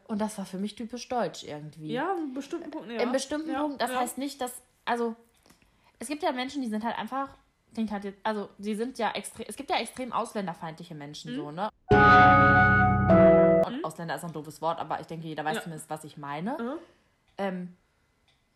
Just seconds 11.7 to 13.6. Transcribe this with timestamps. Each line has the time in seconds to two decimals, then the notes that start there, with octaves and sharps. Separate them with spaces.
11.91 B1 G2 C#3 D4 G#4 F#5
13.09 E3 F#3 E5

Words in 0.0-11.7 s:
Und das war für mich typisch deutsch irgendwie. Ja, in bestimmten Punkten, ja. In bestimmten ja, Punkten. Das ja. heißt nicht, dass. Also, es gibt ja Menschen, die sind halt einfach. Klingt halt jetzt, also, sie sind ja extrem. Es gibt ja extrem ausländerfeindliche Menschen, so, ne?